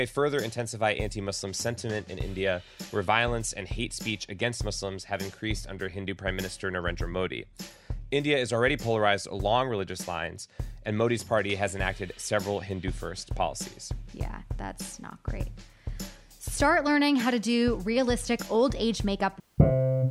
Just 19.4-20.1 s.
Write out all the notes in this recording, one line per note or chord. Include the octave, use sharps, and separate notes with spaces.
C3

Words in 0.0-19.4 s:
may further intensify anti Muslim sentiment in India, where violence and hate speech against Muslims have increased under Hindu Prime Minister Narendra Modi. India is already polarized along religious lines, and Modi's party has enacted several Hindu first policies. Yeah, that's not great. Start learning how to do realistic old age makeup